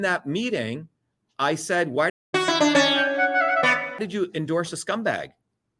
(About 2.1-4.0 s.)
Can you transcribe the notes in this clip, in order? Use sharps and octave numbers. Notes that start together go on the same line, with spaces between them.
F#4
E4
D4
C#4 A5
G5
F#5
F#5
E5
F#5
E5
B3 D5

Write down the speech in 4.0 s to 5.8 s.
did you endorse a scumbag?